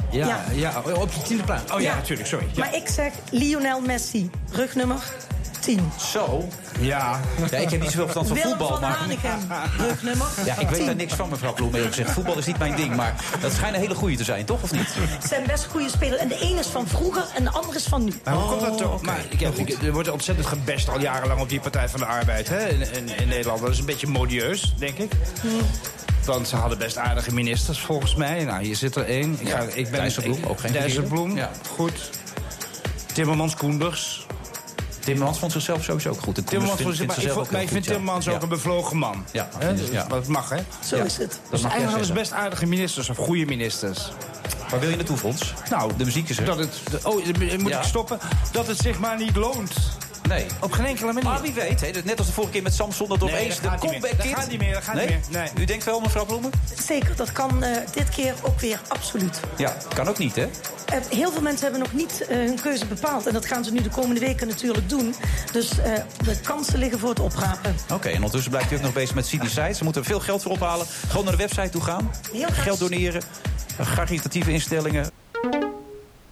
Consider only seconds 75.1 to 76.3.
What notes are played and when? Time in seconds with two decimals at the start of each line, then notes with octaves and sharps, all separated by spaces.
75.35 A#4
75.44 B3
75.53 D4
75.62 G#4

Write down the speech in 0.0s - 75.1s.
Ja, Ja. ja. op de tiende plaats. Oh ja, Ja. natuurlijk, sorry. Ja. Maar ik zeg Lionel Messi, rugnummer 10. Zo. Ja. ja, ik heb niet zoveel verstand van Willem voetbal, van maar... Rugnummer Ja, ik weet 10. daar niks van, mevrouw Ploem, eerlijk gezegd. Voetbal is niet mijn ding, maar dat schijnt een hele goede te zijn, toch? Of niet? Het zijn best goede spelers. En de ene is van vroeger en de andere is van nu. Maar hoe komt dat toch? Maar ik heb, ik- er wordt ontzettend gebest al jarenlang op die Partij van de Arbeid hè? In, in, in Nederland. Dat is een beetje modieus, denk ik. Want ze hadden best aardige ministers, volgens mij. Nou, hier zit er één. Ik, ga, ik ben Dijsselbloem, ook geen Dijsselbloem, verkeerde. goed. Timmermans, Koenders. Timmermans vond zichzelf sowieso ook goed. Timmermans vindt ik, zichzelf maar ik vind goed, Timmermans ja. ook een bevlogen man. Ja, Hè? ja. Dat mag, hè? Zo is het. Dus mag jij eigenlijk hadden ze best aardige ministers, of goede ministers. Waar wil je naartoe, Fons? Nou, de muziek is er. Dat het, de- oh, moet Ja. ik stoppen? Dat het zich maar niet loont. Nee. Op geen enkele manier. Maar wie weet, hè, net als de vorige keer met Samson... dat Nee, opeens dat de gaat niet meer. comeback Dat kid... gaat niet meer, dat gaat nee? niet meer. Nee. U denkt wel, mevrouw Bloemen? Zeker, dat kan eh, dit keer ook weer absoluut. Ja, kan ook niet, hè? Eh, heel veel mensen hebben nog niet eh, hun keuze bepaald. En dat gaan ze nu de komende weken natuurlijk doen. Dus eh, de kansen liggen voor het oprapen. Oké, en ondertussen blijft u ook nog bezig met CD Sites. Ze moeten veel geld voor ophalen. Gewoon naar de website toe gaan. Heel graag. Geld doneren. Caritatieve instellingen.